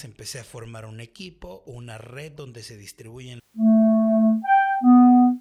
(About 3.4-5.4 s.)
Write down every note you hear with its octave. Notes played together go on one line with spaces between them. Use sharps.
A3
G5
B3